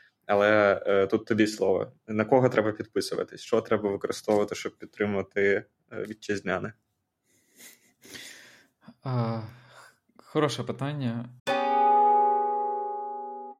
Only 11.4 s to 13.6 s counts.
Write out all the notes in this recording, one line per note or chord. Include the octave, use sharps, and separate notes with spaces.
B3 C#4 G4 G#4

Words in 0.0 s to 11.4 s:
Але е, тут тобі слово. На кого треба підписуватись? Що треба використовувати, щоб підтримувати е, вітчизняне? А, Хороше питання.